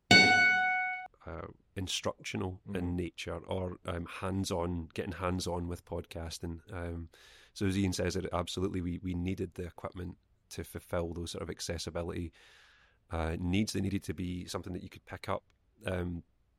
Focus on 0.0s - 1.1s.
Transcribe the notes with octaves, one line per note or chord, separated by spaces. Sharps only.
F#5